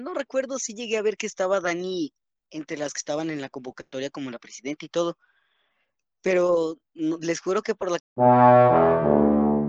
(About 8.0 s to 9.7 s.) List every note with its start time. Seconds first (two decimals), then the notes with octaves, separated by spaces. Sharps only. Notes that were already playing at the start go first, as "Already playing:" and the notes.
8.19 B2
8.70 E2
9.02 D2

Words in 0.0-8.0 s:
no recuerdo, sí llegué a ver que estaba Dani entre las que estaban en la convocatoria como la presidenta y todo. Pero les juro que por la